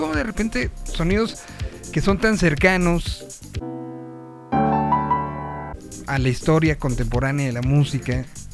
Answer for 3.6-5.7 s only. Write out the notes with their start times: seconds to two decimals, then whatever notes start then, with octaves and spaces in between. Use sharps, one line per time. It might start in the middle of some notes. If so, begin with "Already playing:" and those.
Already playing: C3 B3 E4
4.52 D2 D3 F#3 A3 G5
4.72 A5
4.92 B5
5.11 B5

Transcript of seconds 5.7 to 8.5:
a la historia contemporánea de la música,